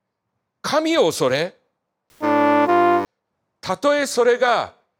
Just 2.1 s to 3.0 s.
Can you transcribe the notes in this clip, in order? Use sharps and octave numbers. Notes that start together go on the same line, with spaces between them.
A2 D4
G2 F4